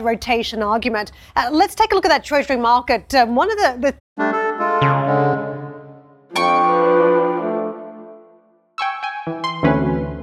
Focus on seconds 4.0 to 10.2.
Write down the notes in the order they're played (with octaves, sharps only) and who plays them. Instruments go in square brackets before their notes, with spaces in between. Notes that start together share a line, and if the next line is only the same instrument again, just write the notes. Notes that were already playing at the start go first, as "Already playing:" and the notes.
[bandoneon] G3 A3 D4
A4
G#3 F4 A4
[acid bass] C#3
[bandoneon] D3 G#3
[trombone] F2 [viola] F3 D4 [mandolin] G5 C#6
[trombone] B4
A3
[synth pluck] G5 G#5 C#6 E6
G5 G#5
E3
C6
D2 E3 A3 C4 C#4 B4
D2